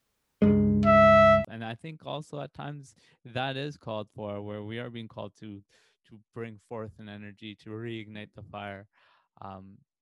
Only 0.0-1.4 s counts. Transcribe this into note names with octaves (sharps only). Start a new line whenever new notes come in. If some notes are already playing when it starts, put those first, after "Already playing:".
C#2 G2 G#3
E5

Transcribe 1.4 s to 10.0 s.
And i think also at times that is called for where we are being called to to bring forth an energy to reignite the fire. Um,